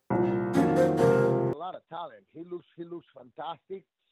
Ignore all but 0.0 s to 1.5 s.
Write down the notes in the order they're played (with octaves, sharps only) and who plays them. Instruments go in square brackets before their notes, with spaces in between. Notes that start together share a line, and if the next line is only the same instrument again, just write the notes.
[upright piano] C2 A#2 F3
[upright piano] F2 D#3 F#3 A#3 F4 [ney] C#4
[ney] C5
[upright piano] C#2 C3 F3 [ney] A#4